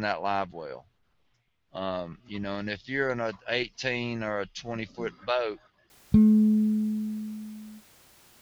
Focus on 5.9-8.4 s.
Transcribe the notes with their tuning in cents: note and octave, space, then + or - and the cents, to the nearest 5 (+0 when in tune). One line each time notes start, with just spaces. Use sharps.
A3 -45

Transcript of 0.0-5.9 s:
that live well. Um, you know, and if you're in a 18 or a 20 foot boat,